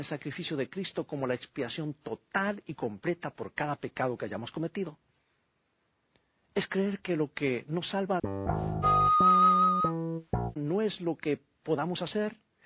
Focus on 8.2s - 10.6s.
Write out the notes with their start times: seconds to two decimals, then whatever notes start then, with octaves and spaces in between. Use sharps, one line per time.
8.24 G2
8.46 G#1 E2
8.83 G1 D#6
9.20 F#3
9.84 E3
10.33 A#1